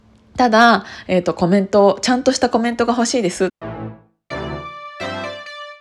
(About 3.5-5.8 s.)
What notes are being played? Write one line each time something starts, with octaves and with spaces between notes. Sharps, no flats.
A#1 A2 E3
D2 C3 E3 D5
G2 F3 C4 C5 E5
D5
D5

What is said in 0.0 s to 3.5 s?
ただ、えっ、ー、と、コメント、ちゃんとしたコメントが欲しいです。